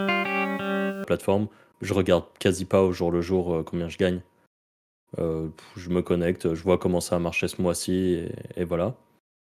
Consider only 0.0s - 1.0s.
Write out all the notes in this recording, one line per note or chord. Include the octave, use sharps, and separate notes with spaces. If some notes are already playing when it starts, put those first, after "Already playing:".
Already playing: G3
F4
C#4 G4
G3